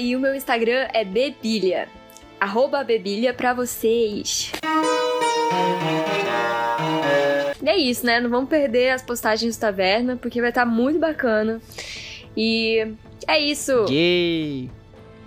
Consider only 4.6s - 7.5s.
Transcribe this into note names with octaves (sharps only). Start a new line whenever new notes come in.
D#4
B4
A#4
F3
D#3
G3
A#2
D#3
C#3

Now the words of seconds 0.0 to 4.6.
E o meu Instagram é Bebilha. Arroba Bebilha pra vocês.